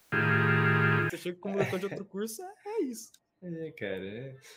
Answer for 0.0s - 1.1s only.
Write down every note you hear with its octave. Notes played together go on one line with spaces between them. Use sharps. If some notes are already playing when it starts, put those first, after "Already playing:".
A2 D#3 F4 G4 G#4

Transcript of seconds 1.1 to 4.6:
Você chega com o moletom de outro curso, é, é isso. É, cara, é...